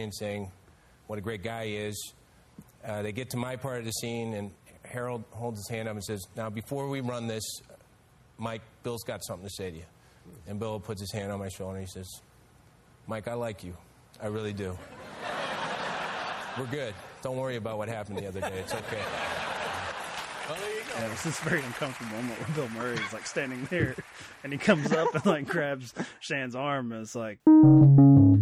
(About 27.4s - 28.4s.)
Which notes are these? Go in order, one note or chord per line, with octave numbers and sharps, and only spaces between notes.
D#4
C#3
C#3
C#4
G#2